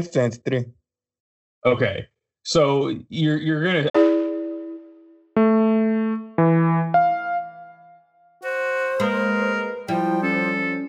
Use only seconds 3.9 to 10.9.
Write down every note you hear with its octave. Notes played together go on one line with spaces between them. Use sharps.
E4 G#4 D5
A3
E3
F5
F#4 C5
G#3 A#3 A#4 B4
F3 G3 E4 G5
C#4 A4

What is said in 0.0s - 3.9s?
2023. Okay, so you're you're gonna.